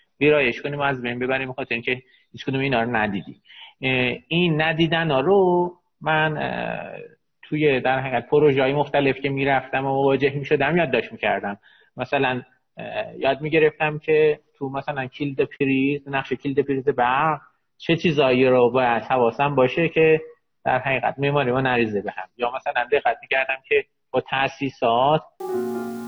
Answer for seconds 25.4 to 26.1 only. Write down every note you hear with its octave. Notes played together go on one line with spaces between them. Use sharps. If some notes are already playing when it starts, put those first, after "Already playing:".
Already playing: F#3 G4 G#4
F#4
A#2 F4
F4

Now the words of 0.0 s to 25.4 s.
ویرایش کنیم و از بین ببریم خاطر اینکه هیچ کدوم اینا رو ندیدیم این ندیدن ها رو من توی در حقیقت پروژه های مختلف که می‌رفتم و مواجه می‌شدم یادداشت می‌کردم. مثلا یاد می‌گرفتم که تو مثلا کلید پریز نقش کلید پریز برق چه چیزایی رو باید حواسم باشه که در حقیقت معماری ما نریزه به هم. یا مثلا دقت می‌کردم که با تاسیسات